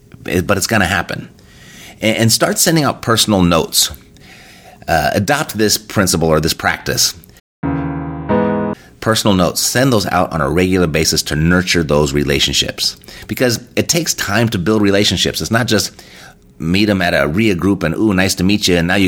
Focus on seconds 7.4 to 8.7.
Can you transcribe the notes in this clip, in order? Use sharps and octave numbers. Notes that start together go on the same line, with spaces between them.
D#2 C#3 E3
G#2 E3 G#3 B3